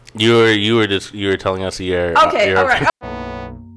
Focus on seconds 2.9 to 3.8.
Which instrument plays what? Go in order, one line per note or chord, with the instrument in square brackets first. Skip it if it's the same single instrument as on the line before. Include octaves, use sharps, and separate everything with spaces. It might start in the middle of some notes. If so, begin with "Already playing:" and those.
[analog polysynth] B1 [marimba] F#2 A#3 [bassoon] A2 [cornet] B3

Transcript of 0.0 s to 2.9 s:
You were you were just you were telling us your uh, Okay, your- all right,